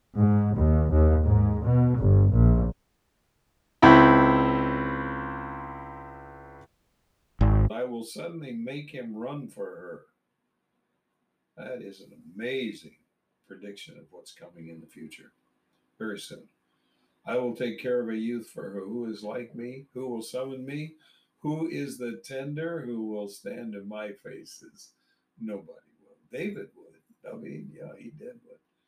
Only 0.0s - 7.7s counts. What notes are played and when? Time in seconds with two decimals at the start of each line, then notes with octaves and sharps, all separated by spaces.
0.17 G#2
0.57 D#2
0.92 D#2
1.25 G#2
1.65 B2
1.98 G1
2.33 A#1
3.82 C#2 C4 E4 B5
7.41 G#1